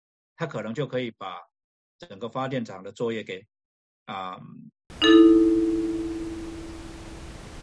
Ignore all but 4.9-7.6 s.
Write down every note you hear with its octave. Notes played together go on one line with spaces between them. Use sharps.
D#4 E4 A4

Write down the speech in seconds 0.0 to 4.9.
他可能就可以把整个发电厂的作业给啊